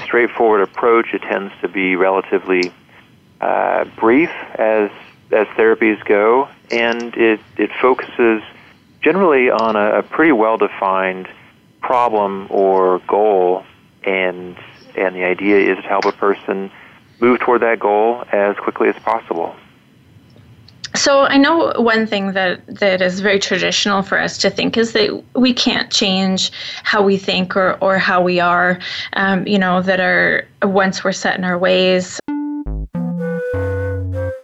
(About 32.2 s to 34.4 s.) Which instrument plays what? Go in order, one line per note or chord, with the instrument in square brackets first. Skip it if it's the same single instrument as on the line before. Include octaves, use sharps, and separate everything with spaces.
[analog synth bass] D4
G#1
[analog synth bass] F3 [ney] B3
[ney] B4
[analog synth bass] F#2
[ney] C5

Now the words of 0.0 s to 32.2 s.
straightforward approach. It tends to be relatively uh, brief as as therapies go, and it it focuses generally on a, a pretty well defined problem or goal, and and the idea is to help a person move toward that goal as quickly as possible. So I know one thing that, that is very traditional for us to think is that we can't change how we think or, or how we are. Um, you know that are once we're set in our ways.